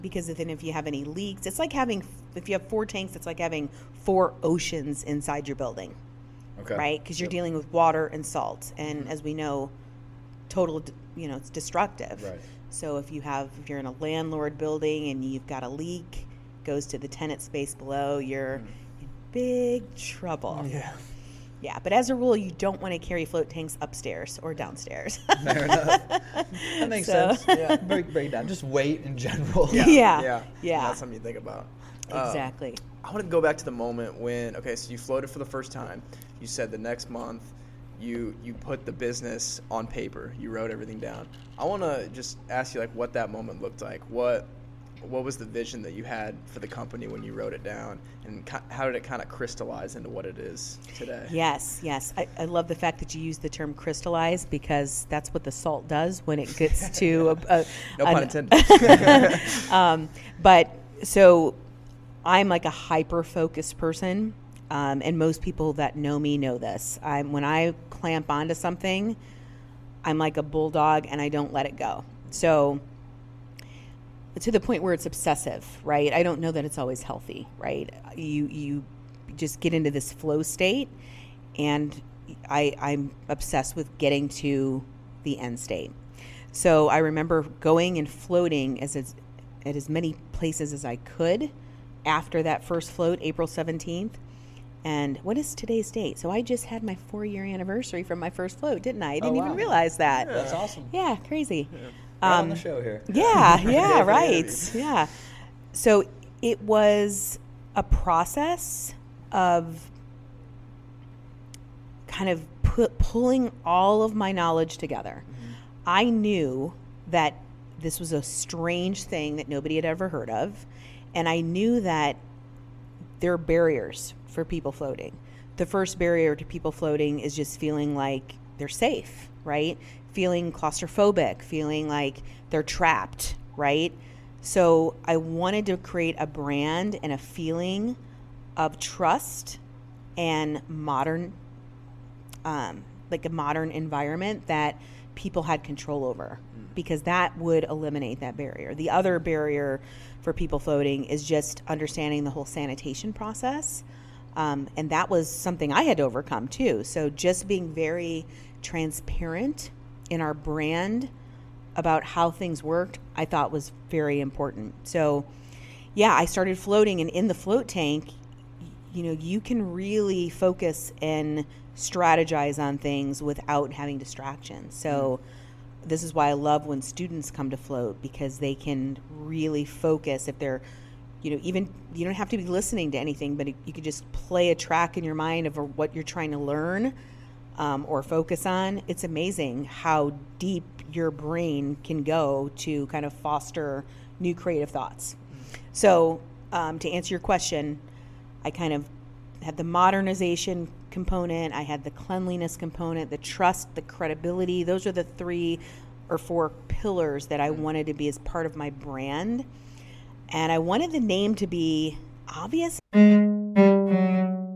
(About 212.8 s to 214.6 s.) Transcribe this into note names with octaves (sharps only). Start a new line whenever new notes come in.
G#3
G3
F#3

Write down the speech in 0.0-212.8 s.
because then if you have any leaks it's like having if you have four tanks it's like having four oceans inside your building Okay. right because you're Yep. dealing with water and salt and as we know total you know it's destructive Right. so if you have if you're in a landlord building and you've got a leak goes to the tenant space below you're Hmm. in big trouble Yeah. Yeah, but as a rule, you don't want to carry float tanks upstairs or downstairs. Fair enough. That makes So- sense. Yeah. Break, break down. Just weight in general. Yeah. Yeah. Yeah. That's something you think about. Uh, exactly. I want to go back to the moment when okay, so you floated for the first time. You said the next month you you put the business on paper. You wrote everything down. I want to just ask you like what that moment looked like. What what was the vision that you had for the company when you wrote it down, and how did it kind of crystallize into what it is today? Yes, yes. I, I love the fact that you use the term crystallize because that's what the salt does when it gets to a, a No pun intended. um, but so I'm like a hyper focused person, um, and most people that know me know this. I'm when I clamp onto something, I'm like a bulldog, and I don't let it go. So to the point where it's obsessive, right? I don't know that it's always healthy, right? You you just get into this flow state, and I I'm obsessed with getting to the end state. So I remember going and floating as as at as many places as I could after that first float, April seventeenth. And what is today's date? So I just had my four year anniversary from my first float, didn't I? I oh, didn't wow. even realize that. That's awesome. Yeah, crazy. Right on um, the show here. Yeah, yeah, right. Yeah. So it was a process of kind of put, pulling all of my knowledge together. Mm-hmm. I knew that this was a strange thing that nobody had ever heard of, and I knew that there are barriers for people floating. The first barrier to people floating is just feeling like they're safe, right? Feeling claustrophobic, feeling like they're trapped, right? So I wanted to create a brand and a feeling of trust and modern, um, like a modern environment that people had control over because that would eliminate that barrier. The other barrier for people floating is just understanding the whole sanitation process. Um, and that was something I had to overcome too. So just being very transparent in our brand about how things worked, I thought was very important. So, yeah, I started floating, and in the float tank, you know, you can really focus and strategize on things without having distractions. So, mm-hmm. this is why I love when students come to float because they can really focus if they're you know even you don't have to be listening to anything but you could just play a track in your mind of what you're trying to learn um, or focus on it's amazing how deep your brain can go to kind of foster new creative thoughts. So um, to answer your question i kind of had the modernization component i had the cleanliness component the trust the credibility. Those are the three or four pillars that i wanted to be as part of my brand. And I wanted the name to be obvious